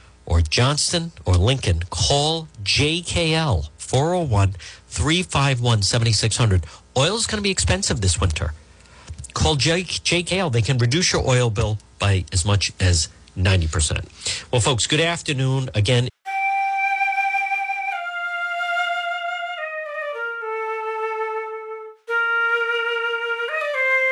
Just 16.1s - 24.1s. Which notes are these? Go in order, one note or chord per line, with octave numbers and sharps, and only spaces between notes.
G5
F5
D#5
D5
D#5
D5
A#4
A4
A#4
D#5
D5
C5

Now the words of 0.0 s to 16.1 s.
or Johnston or Lincoln, call JKL 401 351 7600. Oil is going to be expensive this winter. Call J- JKL. They can reduce your oil bill by as much as 90%. Well, folks, good afternoon. Again,